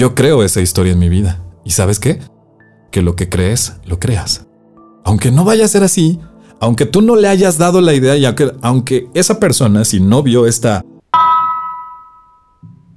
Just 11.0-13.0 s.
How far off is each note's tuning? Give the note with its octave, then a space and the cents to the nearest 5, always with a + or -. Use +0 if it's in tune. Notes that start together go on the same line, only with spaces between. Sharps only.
B5 +0 E6 -40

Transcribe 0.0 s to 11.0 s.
yo creo esa historia en mi vida. ¿Y sabes qué? Que lo que crees, lo creas. Aunque no vaya a ser así, aunque tú no le hayas dado la idea y aunque, aunque esa persona, si no vio esta